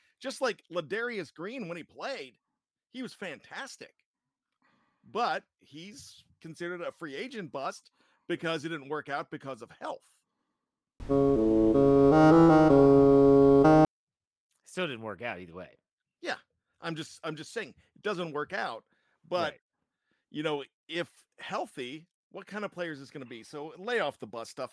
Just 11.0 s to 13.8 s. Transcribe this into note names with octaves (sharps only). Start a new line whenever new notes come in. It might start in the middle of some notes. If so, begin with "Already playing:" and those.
C#3
A2
C#3
D#3
E3
D#3
C#3
D#3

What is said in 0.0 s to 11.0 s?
Just like Ladarius Green when he played, he was fantastic. But he's considered a free agent bust because it didn't work out because of health.